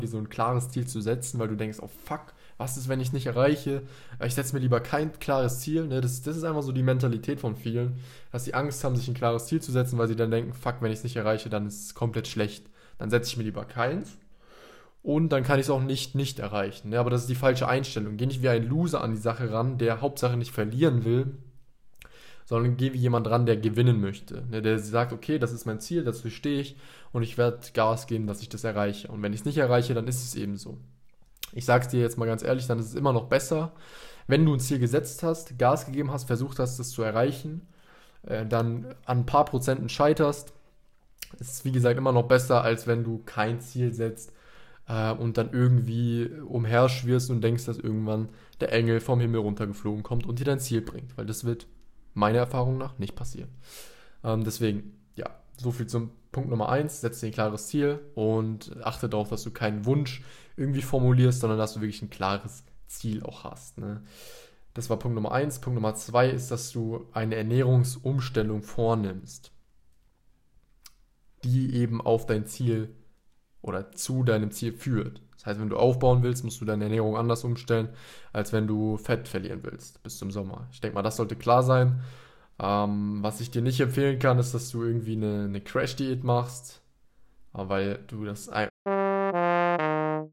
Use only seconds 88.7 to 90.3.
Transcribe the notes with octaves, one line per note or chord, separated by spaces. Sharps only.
G3
F3
D#3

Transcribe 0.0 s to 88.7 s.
dir so ein klares Ziel zu setzen, weil du denkst, oh fuck, was ist, wenn ich nicht erreiche? Ich setze mir lieber kein klares Ziel. Ne? Das, das ist einfach so die Mentalität von vielen, dass sie Angst haben, sich ein klares Ziel zu setzen, weil sie dann denken, fuck, wenn ich es nicht erreiche, dann ist es komplett schlecht. dann setze ich mir lieber keins. Und dann kann ich es auch nicht nicht erreichen. Ja, aber das ist die falsche Einstellung. Geh nicht wie ein Loser an die Sache ran, der Hauptsache nicht verlieren will, sondern geh wie jemand ran, der gewinnen möchte. Ne, der sagt, okay, das ist mein Ziel, dazu stehe ich und ich werde Gas geben, dass ich das erreiche. Und wenn ich es nicht erreiche, dann ist es eben so. Ich sag's dir jetzt mal ganz ehrlich, dann ist es immer noch besser, wenn du ein Ziel gesetzt hast, Gas gegeben hast, versucht hast, das zu erreichen, äh, dann an ein paar Prozenten scheiterst, ist es wie gesagt immer noch besser, als wenn du kein Ziel setzt äh, und dann irgendwie umherschwirrst und denkst, dass irgendwann der Engel vom Himmel runtergeflogen kommt und dir dein Ziel bringt, weil das wird meiner Erfahrung nach nicht passieren. Ähm, deswegen, ja, so viel zum Punkt Nummer eins. Setz dir ein klares Ziel und achte darauf, dass du keinen Wunsch irgendwie formulierst, sondern dass du wirklich ein klares Ziel auch hast. Ne? Das war Punkt Nummer eins. Punkt Nummer zwei ist, dass du eine Ernährungsumstellung vornimmst, die eben auf dein Ziel oder zu deinem Ziel führt. Das heißt, wenn du aufbauen willst, musst du deine Ernährung anders umstellen, als wenn du Fett verlieren willst bis zum Sommer. Ich denke mal, das sollte klar sein. Ähm, was ich dir nicht empfehlen kann, ist, dass du irgendwie eine, eine Crash-Diät machst, weil du das,